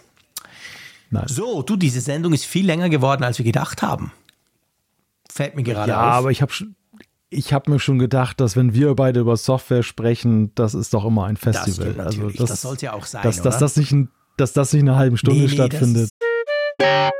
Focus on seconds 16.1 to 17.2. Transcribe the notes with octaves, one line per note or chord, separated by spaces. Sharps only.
A#4
D5
G4 C#5 G5 A#5